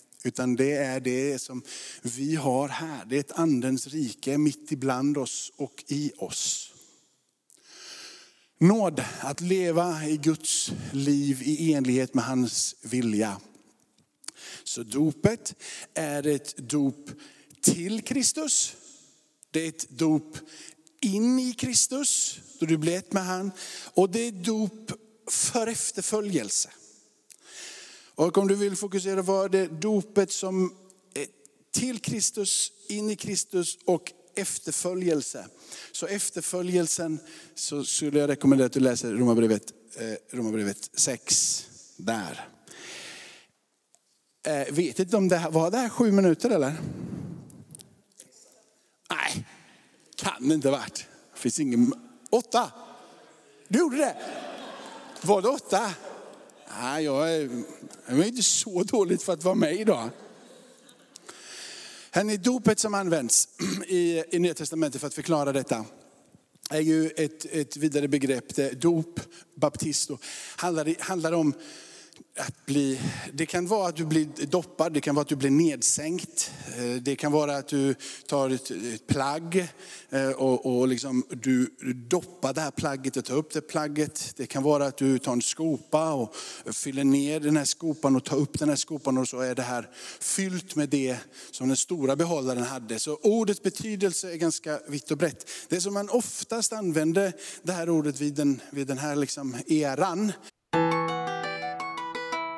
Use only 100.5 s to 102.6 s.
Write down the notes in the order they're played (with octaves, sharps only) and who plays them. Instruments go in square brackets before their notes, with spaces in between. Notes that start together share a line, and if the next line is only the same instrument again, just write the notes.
[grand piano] E3 [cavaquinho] A5
[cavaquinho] C#6
F#5
G4
D5
F#5
C#6
B4
B4
E4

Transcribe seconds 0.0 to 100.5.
utan det är det som vi har här. Det är ett andens rike mitt ibland oss och i oss. Nåd att leva i Guds liv i enlighet med hans vilja. Så dopet är ett dop till Kristus. Det är ett dop in i Kristus, då du blir ett med han. Och det är dop för efterföljelse. Och om du vill fokusera på det dopet som är till Kristus, in i Kristus och efterföljelse. Så efterföljelsen så skulle jag rekommendera att du läser Romarbrevet, eh, Romarbrevet 6 där. Eh, vet inte om det här, var det här sju minuter eller? Nej, kan det inte ha varit. Det finns ingen, åtta. Du gjorde det? Var det åtta? Nej, jag är, jag är inte så dåligt för att vara med idag. Hörrni, dopet som används i, i Nya Testamentet för att förklara detta är ju ett, ett vidare begrepp. Det, dop, baptisto, handlar, handlar om att bli, det kan vara att du blir doppad, det kan vara att du blir nedsänkt. Eh, det kan vara att du tar ett, ett plagg eh, och, och liksom du, du doppar det här plagget och tar upp det plagget. Det kan vara att du tar en skopa och fyller ner den här skopan och tar upp den här skopan och så är det här fyllt med det som den stora behållaren hade. Så ordets betydelse är ganska vitt och brett. Det som man oftast använder det här ordet vid den, vid den här liksom eran